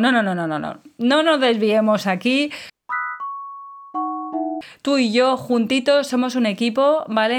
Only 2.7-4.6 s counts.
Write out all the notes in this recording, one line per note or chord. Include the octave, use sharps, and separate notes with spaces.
B5 D#6 E6 F#6 B6
C#6
D#4 F#5 C#6
D#4 E4 E5 F#5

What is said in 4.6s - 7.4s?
tú y yo juntitos somos un equipo, ¿vale?